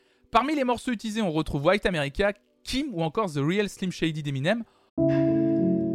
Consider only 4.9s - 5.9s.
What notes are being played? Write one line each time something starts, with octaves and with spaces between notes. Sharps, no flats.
C#3 E4
A3
F#3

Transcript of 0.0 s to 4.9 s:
Parmi les morceaux utilisés, on retrouve White America, Kim ou encore The Real Slim Shady d'Eminem.